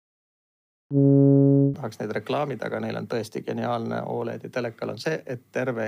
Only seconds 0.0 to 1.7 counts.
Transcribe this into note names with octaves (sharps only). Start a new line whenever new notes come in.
C#3